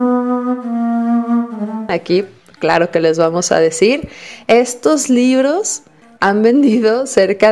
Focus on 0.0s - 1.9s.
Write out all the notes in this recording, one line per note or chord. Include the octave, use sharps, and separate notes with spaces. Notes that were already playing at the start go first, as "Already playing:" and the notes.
Already playing: B3
A#3
A3
G#3
A3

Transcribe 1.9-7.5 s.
aquí claro que les vamos a decir, estos libros han vendido cerca